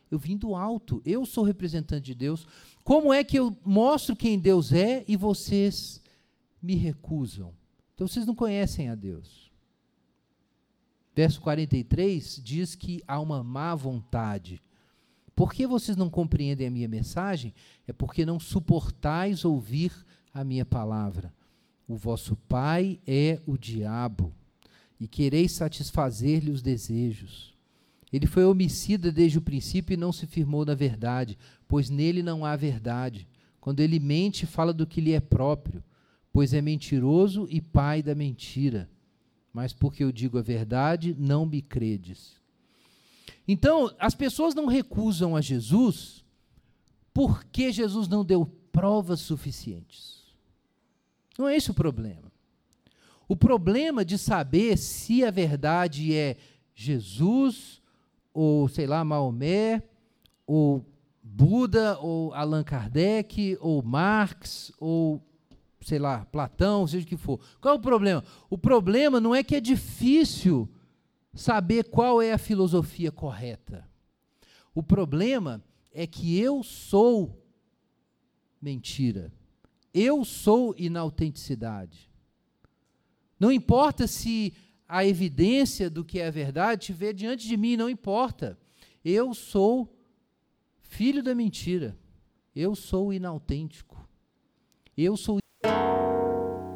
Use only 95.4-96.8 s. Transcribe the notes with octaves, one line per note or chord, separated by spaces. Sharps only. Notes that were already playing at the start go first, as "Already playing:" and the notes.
C#2 F#2 A3 B3 D#4 A#4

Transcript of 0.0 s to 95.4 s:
eu vim do alto, eu sou representante de Deus. Como é que eu mostro quem Deus é e vocês me recusam? Então vocês não conhecem a Deus. Verso 43 diz que há uma má vontade por que vocês não compreendem a minha mensagem? É porque não suportais ouvir a minha palavra. O vosso pai é o diabo, e quereis satisfazer-lhe os desejos. Ele foi homicida desde o princípio e não se firmou na verdade, pois nele não há verdade. Quando ele mente, fala do que lhe é próprio, pois é mentiroso e pai da mentira. Mas porque eu digo a verdade, não me credes. Então, as pessoas não recusam a Jesus porque Jesus não deu provas suficientes. Não é esse o problema. O problema de saber se a verdade é Jesus, ou sei lá, Maomé, ou Buda, ou Allan Kardec, ou Marx, ou sei lá, Platão, seja o que for. Qual é o problema? O problema não é que é difícil saber qual é a filosofia correta. O problema é que eu sou mentira. Eu sou inautenticidade. Não importa se a evidência do que é verdade estiver diante de mim, não importa. Eu sou filho da mentira. Eu sou inautêntico. Eu sou